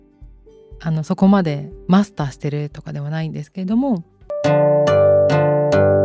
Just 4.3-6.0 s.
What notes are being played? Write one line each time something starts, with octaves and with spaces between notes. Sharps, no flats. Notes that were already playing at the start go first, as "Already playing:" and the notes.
Already playing: D5
D3 F3
G2 D5
D3 F3
G2